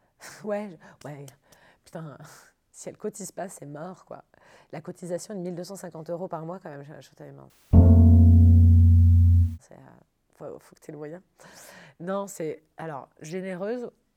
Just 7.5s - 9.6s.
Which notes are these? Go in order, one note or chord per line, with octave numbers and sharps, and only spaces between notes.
F2 A3 A#3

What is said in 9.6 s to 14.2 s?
C'est. faut, faut que tu aies le moyen. Non, c'est. Alors, généreuse,